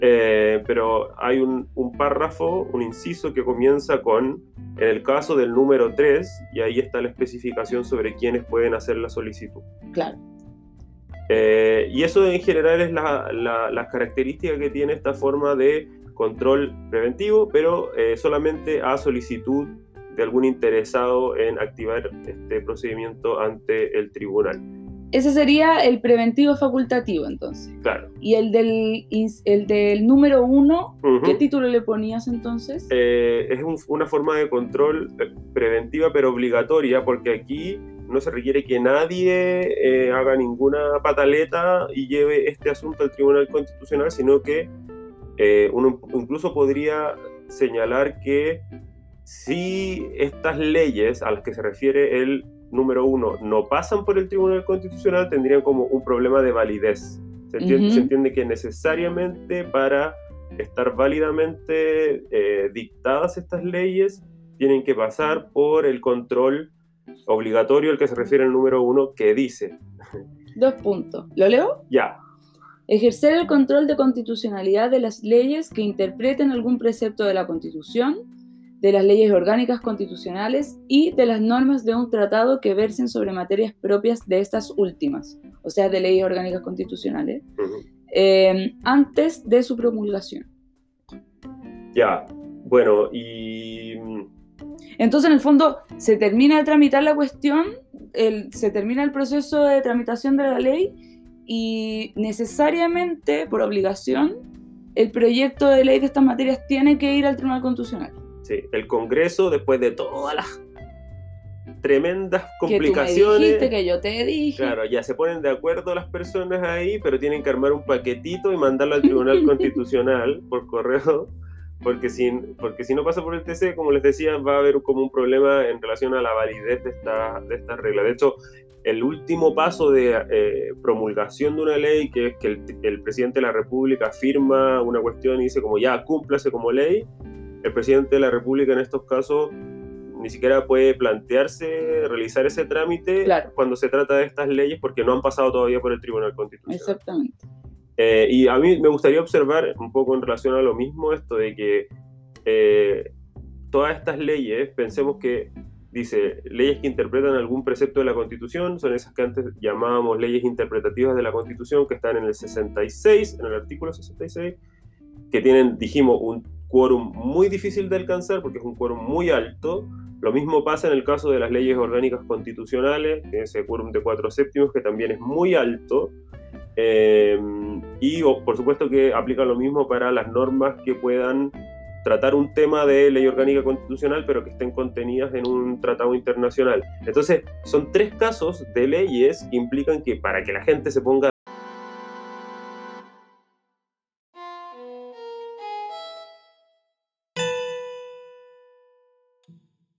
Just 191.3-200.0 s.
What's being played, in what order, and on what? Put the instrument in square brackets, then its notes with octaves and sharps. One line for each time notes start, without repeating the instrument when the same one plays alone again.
[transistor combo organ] G3 A3 B3 C4 F#4 B4
[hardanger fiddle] F4
B3
A#4
G#4
E5
[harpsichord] B4 A5